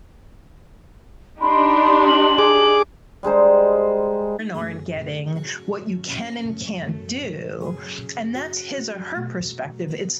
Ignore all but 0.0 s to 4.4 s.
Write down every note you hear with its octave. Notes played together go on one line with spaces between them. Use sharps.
D4 D#4 G4 B5 C6
F#7
G#4 D6
G3 G#3 D#4 C5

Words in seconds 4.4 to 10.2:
and aren't getting, what you can and can't do. And that's his or her perspective. It's